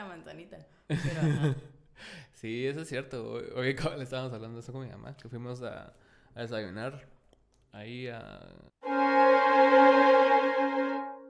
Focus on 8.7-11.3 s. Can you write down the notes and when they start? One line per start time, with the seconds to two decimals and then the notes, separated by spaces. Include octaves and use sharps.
8.86 C#4 A#4 C5 G#5